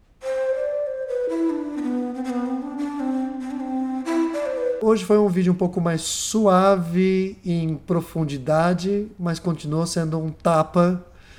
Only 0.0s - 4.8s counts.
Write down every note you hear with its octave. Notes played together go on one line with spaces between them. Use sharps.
C5
D5
C5
B4
E4
D4
C4
B3
C4
C4
B3
C4
D4
D4
C4
C4
D4
C4
E4
D5
C5
B4